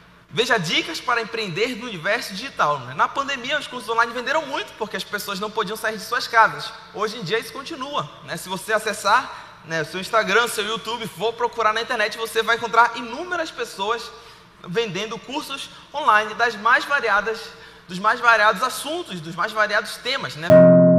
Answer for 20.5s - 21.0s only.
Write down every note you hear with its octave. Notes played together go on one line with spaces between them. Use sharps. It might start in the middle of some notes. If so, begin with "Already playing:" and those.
Already playing: C3 F3 D#5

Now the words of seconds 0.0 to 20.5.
Veja dicas para empreender no universo digital. Né? Na pandemia, os cursos online venderam muito porque as pessoas não podiam sair de suas casas. Hoje em dia, isso continua. Né? Se você acessar né, seu Instagram, seu YouTube, for procurar na internet, você vai encontrar inúmeras pessoas vendendo cursos online das mais variadas dos mais variados assuntos, dos mais variados temas, né?